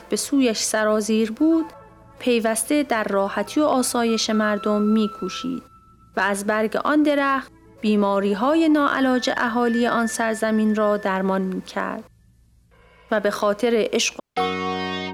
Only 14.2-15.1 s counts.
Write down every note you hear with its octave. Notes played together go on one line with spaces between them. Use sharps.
F#2 D#4 A#4 F#5 C#6